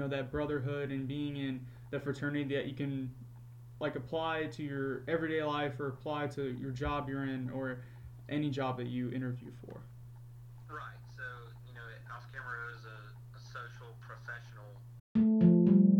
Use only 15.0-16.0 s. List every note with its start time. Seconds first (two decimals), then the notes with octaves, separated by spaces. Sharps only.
15.15 A3
15.41 F3
15.67 G3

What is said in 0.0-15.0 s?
know, that brotherhood and being in the fraternity that you can like apply to your everyday life or apply to your job you're in or any job that you interview for. Right. So you know, Alpha Rho is a, a social professional